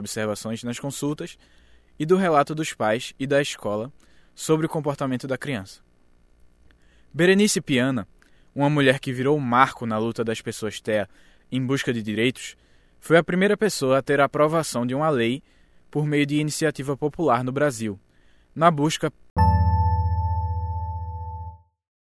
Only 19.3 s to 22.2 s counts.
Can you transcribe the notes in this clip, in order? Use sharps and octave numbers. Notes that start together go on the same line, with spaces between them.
E2 G2 A5